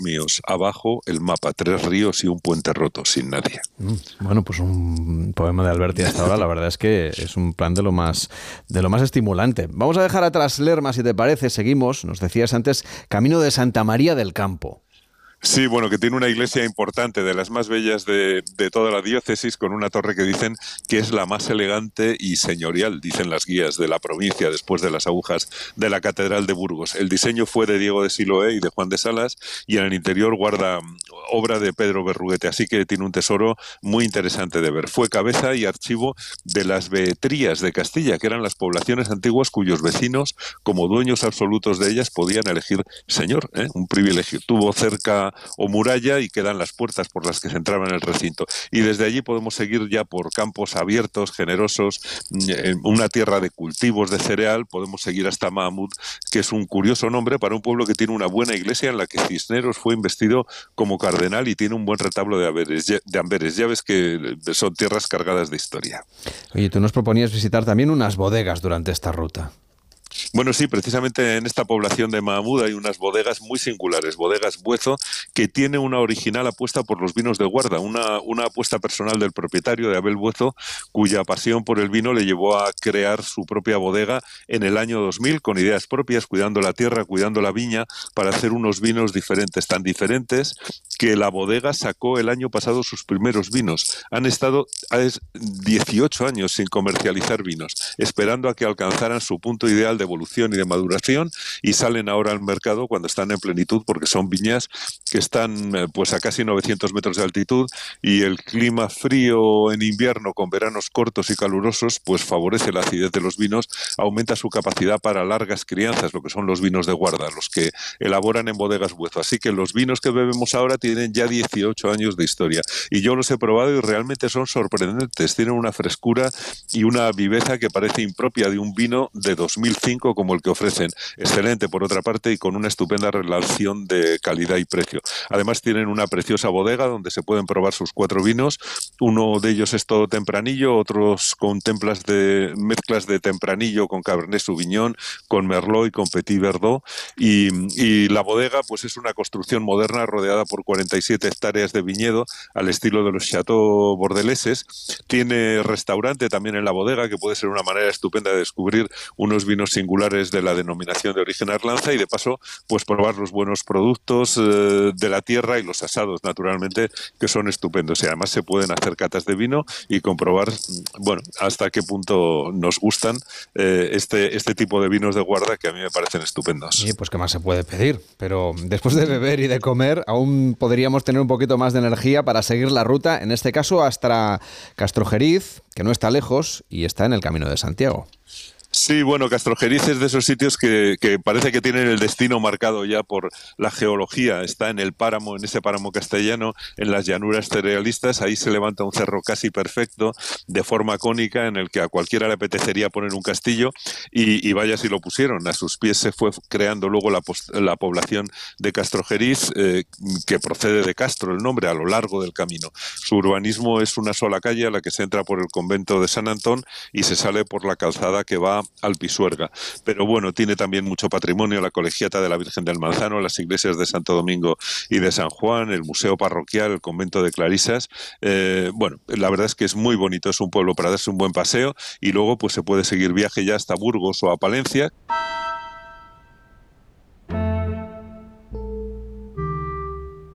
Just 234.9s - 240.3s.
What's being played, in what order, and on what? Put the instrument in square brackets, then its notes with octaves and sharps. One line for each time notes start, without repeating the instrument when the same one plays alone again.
[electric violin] E5 G6 [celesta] A#5
[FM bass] F2 [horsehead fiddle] A3
[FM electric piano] A#1 G#3 A4
[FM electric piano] C#2 D#3 [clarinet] G4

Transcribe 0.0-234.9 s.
míos. Abajo el mapa, tres ríos y un puente roto, sin nadie. Mm, bueno, pues un poema de Alberti hasta ahora, la verdad es que es un plan de lo más, de lo más estimulante. Vamos a dejar atrás Lerma, si te parece, seguimos, nos decías antes, Camino de Santa María del Campo. Sí, bueno, que tiene una iglesia importante, de las más bellas de, toda la diócesis, con una torre que dicen que es la más elegante y señorial, dicen las guías de la provincia, después de las agujas de la Catedral de Burgos. El diseño fue de Diego de Siloé y de Juan de Salas, y en el interior guarda mm, obra de Pedro Berruguete, así que tiene un tesoro muy interesante de ver. Fue cabeza y archivo de las Beetrías de Castilla, que eran las poblaciones antiguas cuyos vecinos, como dueños absolutos de ellas, podían elegir señor, ¿eh? un privilegio. Tuvo cerca o muralla y quedan las puertas por las que se entraba en el recinto. Y desde allí podemos seguir ya por campos abiertos, generosos, en una tierra de cultivos de cereal, podemos seguir hasta Mahmud, que es un curioso nombre para un pueblo que tiene una buena iglesia en la que Cisneros fue investido como cardenal y tiene un buen retablo de, Amberes. De Amberes. Ya ves que son tierras cargadas de historia. Oye, tú nos proponías visitar también unas bodegas durante esta ruta. Bueno, sí, precisamente en esta población de Mahmud hay unas bodegas muy singulares, bodegas Buezo, que tiene una original apuesta por los vinos de guarda, una, una apuesta personal del propietario de Abel Buezo, cuya pasión por el vino le llevó a crear su propia bodega en el año 2000 con ideas propias, cuidando la tierra, cuidando la viña, para hacer unos vinos diferentes, tan diferentes que la bodega sacó el año pasado sus primeros vinos. Han estado 18 años sin comercializar vinos, esperando a que alcanzaran su punto ideal de evolución y de maduración y salen ahora al mercado cuando están en plenitud porque son viñas que están eh, pues a casi 900 metros de altitud y el clima frío en invierno con veranos cortos y calurosos pues favorece la acidez de los vinos, aumenta su capacidad para largas crianzas, lo que son los vinos de guarda, los que elaboran en bodegas Buezo. Así que los vinos que bebemos ahora tienen ya 18 años de historia y yo los he probado y realmente son sorprendentes, tienen una frescura y una viveza que parece impropia de un vino de 2005 como el que ofrecen. Excelente por otra parte y con una estupenda relación de calidad y precio. Además tienen una preciosa bodega donde se pueden probar sus cuatro vinos. Uno de ellos es todo tempranillo, otros con templas de mezclas de tempranillo con Cabernet Sauvignon, con Merlot y con Petit Verdot y, la bodega pues es una construcción moderna rodeada por 47 hectáreas de viñedo al estilo de los chateaux bordeleses. Tiene restaurante también en la bodega, que puede ser una manera estupenda de descubrir unos vinos singulares de la denominación de origen Arlanza y de paso, pues probar los buenos productos eh, de la tierra y los asados, naturalmente, que son estupendos. Y además se pueden hacer catas de vino y comprobar, bueno, hasta qué punto nos gustan eh, este, este tipo de vinos de guarda que a mí me parecen estupendos. Sí, pues qué más se puede pedir. Pero después de beber y de comer, aún podríamos tener un poquito más de energía para seguir la ruta, en este caso hasta Castrojeriz, que no está lejos y está en el Camino de Santiago. Sí, bueno, Castrojeriz es de esos sitios que, parece que tienen el destino marcado ya por la geología. Está en el páramo, en ese páramo castellano, en las llanuras cerealistas. Ahí se levanta un cerro casi perfecto, de forma cónica, en el que a cualquiera le apetecería poner un castillo. Y, vaya si lo pusieron. A sus pies se fue creando luego la, la población de Castrojeriz, eh, que procede de Castro, el nombre, a lo largo del camino. Su urbanismo es una sola calle a la que se entra por el convento de San Antón y se sale por la calzada que va al Pisuerga. Pero bueno, tiene también mucho patrimonio, la colegiata de la Virgen del Manzano, las iglesias de Santo Domingo y de San Juan, el museo parroquial, el convento de Clarisas. Eh, bueno, la verdad es que es muy bonito, es un pueblo para darse un buen paseo y luego pues se puede seguir viaje ya hasta Burgos o a Palencia,